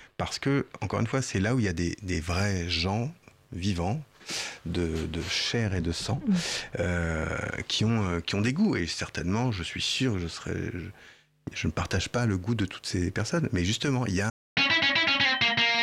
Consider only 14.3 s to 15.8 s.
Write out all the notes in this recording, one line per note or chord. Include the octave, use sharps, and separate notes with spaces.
C#4
E4
C#4
E4
C#4
C#4
C4
A#3
A#3